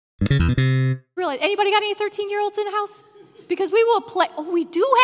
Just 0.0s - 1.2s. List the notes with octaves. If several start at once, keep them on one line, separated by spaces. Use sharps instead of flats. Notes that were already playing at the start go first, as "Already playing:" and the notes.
G2
C#3
E2
B2
C3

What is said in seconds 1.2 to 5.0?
realized. Anybody got any 13 year olds in the house? Because we will play. Oh, we do